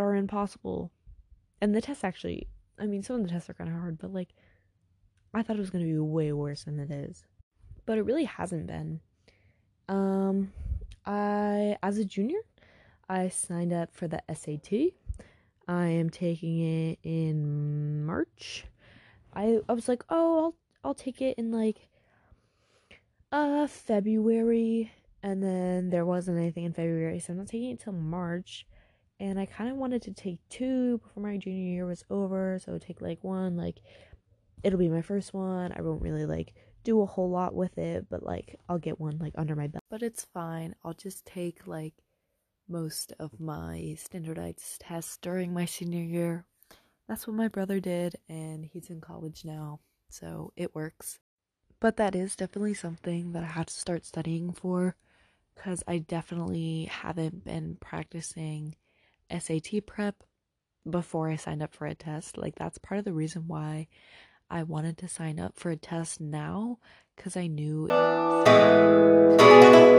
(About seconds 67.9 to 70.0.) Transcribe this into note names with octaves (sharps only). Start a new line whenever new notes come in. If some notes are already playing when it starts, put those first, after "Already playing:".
Already playing: E3 B3 D4
A2 E3 G#3 B3
B2 G#3 B3 D4 E4
G#4
F#4
E4